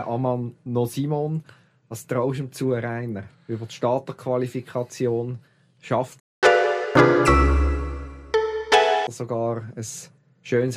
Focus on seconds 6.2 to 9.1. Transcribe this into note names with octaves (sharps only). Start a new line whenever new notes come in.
F#4 G#4 A4 B4 D5 F5
C3 D#3 D4 F4 G#4 B4
C#2 C#4 E6 B6 D7 E7
A4
G#4 A4 B4 E5 F#5 G#5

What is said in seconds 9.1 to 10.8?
er sogar ein schönes